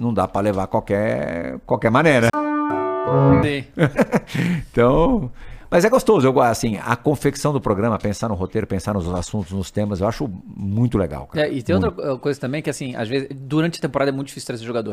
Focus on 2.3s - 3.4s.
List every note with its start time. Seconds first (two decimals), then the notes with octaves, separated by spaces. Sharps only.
2.33 D4
2.70 F#4 E5
3.07 C#3 B4
3.29 E2 A2 C3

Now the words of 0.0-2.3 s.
Não dá pra levar qualquer, qualquer maneira.